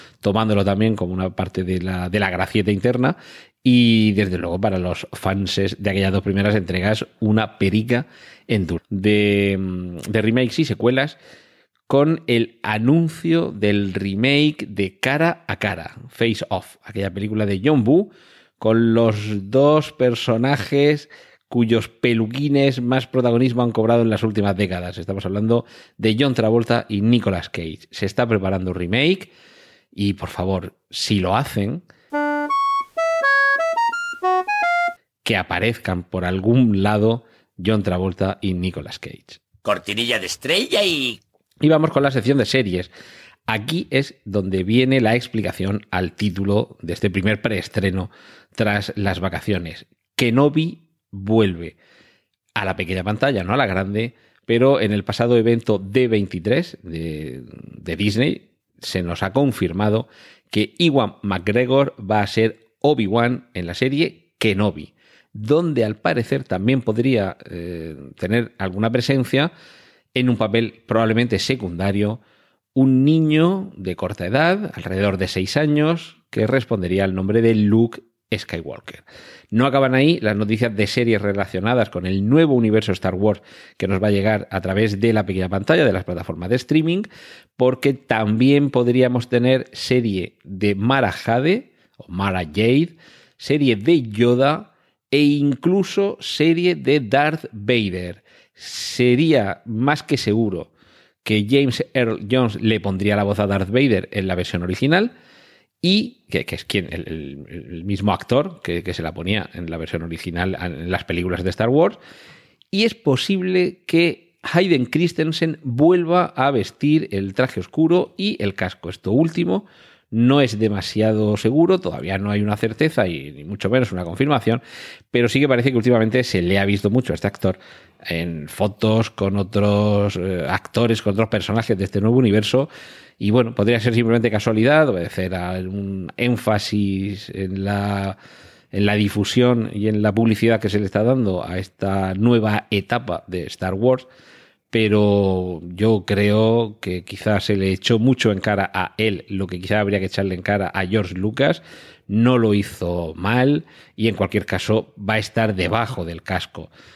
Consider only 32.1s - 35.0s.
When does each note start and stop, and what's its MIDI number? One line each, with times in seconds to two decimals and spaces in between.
32.13 32.46 62
32.50 32.80 85
32.97 33.20 76
33.22 33.55 73
33.59 33.72 76
33.77 33.88 82
33.93 34.12 89
34.23 34.40 66
34.48 34.62 80
34.63 34.87 77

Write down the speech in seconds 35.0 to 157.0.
que aparezcan por algún lado John Travolta y Nicolas Cage. Cortinilla de estrella y... Y vamos con la sección de series. Aquí es donde viene la explicación al título de este primer preestreno tras las vacaciones. Kenobi vuelve a la pequeña pantalla, no a la grande, pero en el pasado evento D23 de, de Disney se nos ha confirmado que Iwan McGregor va a ser Obi-Wan en la serie Kenobi, donde al parecer también podría eh, tener alguna presencia en un papel probablemente secundario un niño de corta edad, alrededor de 6 años, que respondería al nombre de Luke Skywalker. No acaban ahí las noticias de series relacionadas con el nuevo universo Star Wars que nos va a llegar a través de la pequeña pantalla de las plataformas de streaming, porque también podríamos tener serie de Mara Jade o Mara Jade, serie de Yoda e incluso serie de Darth Vader. Sería más que seguro que James Earl Jones le pondría la voz a Darth Vader en la versión original y que, es quien el mismo actor que, que, se la ponía en la versión original en las películas de Star Wars y es posible que Hayden Christensen vuelva a vestir el traje oscuro y el casco. Esto último no es demasiado seguro, todavía no hay una certeza y ni mucho menos una confirmación, pero sí que parece que últimamente se le ha visto mucho a este actor en fotos con otros eh, actores, con otros personajes de este nuevo universo. Y bueno, podría ser simplemente casualidad, obedecer a un énfasis en la, en la difusión y en la publicidad que se le está dando a esta nueva etapa de Star Wars. Pero yo creo que quizás se le echó mucho en cara a él lo que quizás habría que echarle en cara a George Lucas. No lo hizo mal y en cualquier caso va a estar debajo del casco